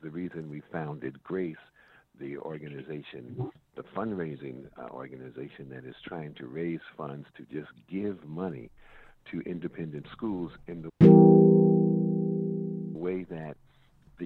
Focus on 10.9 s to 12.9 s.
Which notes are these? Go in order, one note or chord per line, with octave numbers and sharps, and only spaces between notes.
E3 G3 B3 G4 A#4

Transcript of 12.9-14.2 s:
way that the